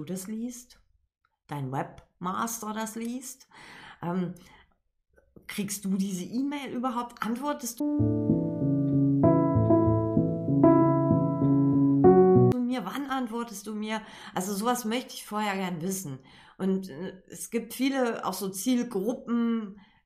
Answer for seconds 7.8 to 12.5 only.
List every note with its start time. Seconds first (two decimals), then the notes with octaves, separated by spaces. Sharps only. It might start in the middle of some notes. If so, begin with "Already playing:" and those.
Already playing: D4
7.99 A2
8.29 E3
8.61 C#3
8.92 C#3
9.23 E3 E4
9.55 A2
9.70 E4
9.86 A2
10.17 E3
10.48 C#3
10.63 E4
10.80 C#3
11.11 E3
11.41 C#3
11.73 C#3
12.04 F#3 F#4
12.35 B2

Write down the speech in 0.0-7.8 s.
das liest, dein Webmaster das liest. Ähm, kriegst du diese E-Mail überhaupt? Antwortest